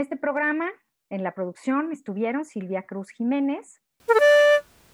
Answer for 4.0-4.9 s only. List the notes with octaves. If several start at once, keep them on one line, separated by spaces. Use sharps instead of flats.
A#4
A4
D5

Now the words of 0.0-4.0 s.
este programa en la producción estuvieron Silvia Cruz Jiménez